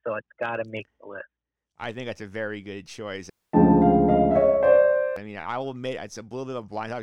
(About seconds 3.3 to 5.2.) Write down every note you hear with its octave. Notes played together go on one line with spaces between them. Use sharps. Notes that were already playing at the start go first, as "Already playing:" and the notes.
D2 C#3 F3 G#3 G5 A5
F5 G5
D#5 F5
E5
C#5 D#5
C5 D5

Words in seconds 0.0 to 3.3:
So it's got to make the list. I think that's a very good choice.